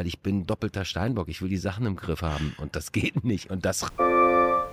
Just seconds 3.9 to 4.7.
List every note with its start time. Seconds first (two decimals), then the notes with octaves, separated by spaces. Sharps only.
3.99 F2 F3 D5 D6